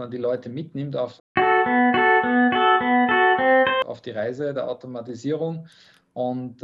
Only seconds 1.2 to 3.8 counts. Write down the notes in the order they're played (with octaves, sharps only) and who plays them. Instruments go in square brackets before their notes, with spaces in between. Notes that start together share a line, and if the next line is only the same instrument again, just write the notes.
[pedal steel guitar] F#4 A4
B3
F#4 A4
B3
F#4 A4
B3
F#4 A4
C4
C5